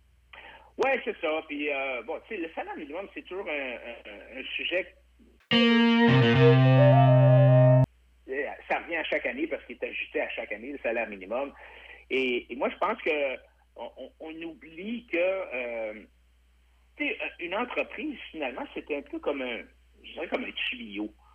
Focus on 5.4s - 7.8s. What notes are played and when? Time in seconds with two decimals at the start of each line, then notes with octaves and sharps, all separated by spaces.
5.52 A#3 C5
5.61 A#4
5.70 A4
5.79 A#4
6.08 C3
6.22 A#2
6.35 C3
6.64 C5
6.78 D5
6.93 F5
7.07 D#5
7.21 D5
7.28 D#5
7.37 D5
7.48 D#5